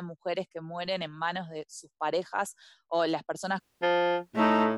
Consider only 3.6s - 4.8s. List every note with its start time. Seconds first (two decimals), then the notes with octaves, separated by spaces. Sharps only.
3.82 F3
4.36 A2 A3 D#4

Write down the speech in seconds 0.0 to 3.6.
mujeres que mueren en manos de sus parejas o las personas